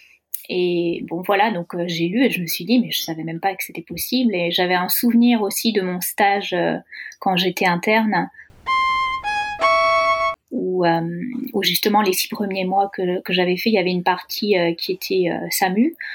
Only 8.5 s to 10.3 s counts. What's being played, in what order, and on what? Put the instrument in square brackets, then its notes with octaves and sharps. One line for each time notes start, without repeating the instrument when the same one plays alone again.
[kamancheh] C6
G#5
E5 C#6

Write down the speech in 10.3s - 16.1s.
où, euh, où, justement les six premiers mois que, que j'avais fait, il y avait une partie euh, qui était euh, SAMU.